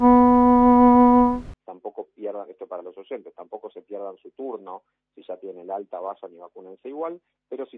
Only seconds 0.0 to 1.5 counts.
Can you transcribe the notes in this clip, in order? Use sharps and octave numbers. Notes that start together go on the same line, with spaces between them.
B3